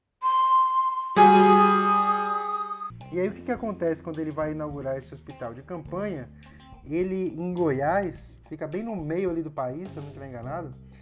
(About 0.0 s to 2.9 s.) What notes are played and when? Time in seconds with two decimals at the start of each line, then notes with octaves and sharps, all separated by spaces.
0.22 C6
1.16 G3 F#4 G#4 G#5
1.39 D#6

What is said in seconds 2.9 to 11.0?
E aí o que, que acontece quando ele vai inaugurar esse hospital de campanha? ele em Goiás, fica bem no meio ali do país, se eu não estiver enganado,